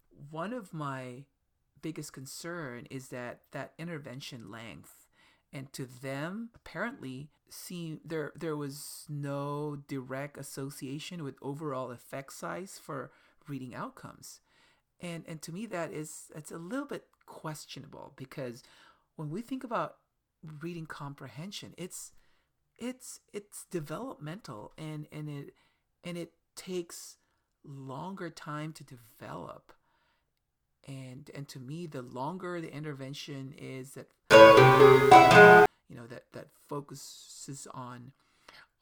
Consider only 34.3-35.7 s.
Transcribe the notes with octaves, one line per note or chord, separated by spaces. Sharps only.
A2 B4 C#5
C3 G4
G#4
E4 F4 E5 F#5
F3 G#3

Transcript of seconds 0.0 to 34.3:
One of my biggest concern is that that intervention length. And to them apparently seem there there was no direct association with overall effect size for reading outcomes. And and to me that is it's a little bit questionable because when we think about reading comprehension it's it's it's developmental and and it and it takes longer time to develop and and to me the longer the intervention is that